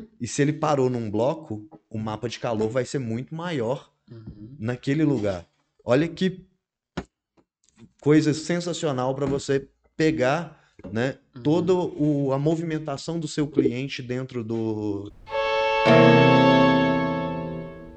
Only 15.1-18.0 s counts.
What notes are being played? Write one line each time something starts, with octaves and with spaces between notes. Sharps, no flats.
A4 C#5
E2 C3 A#3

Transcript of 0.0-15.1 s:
e se ele parou num bloco, o mapa de calor vai ser muito maior Uhum. naquele lugar. Olha que coisa sensacional para você pegar, né, toda o- a movimentação do seu cliente dentro do,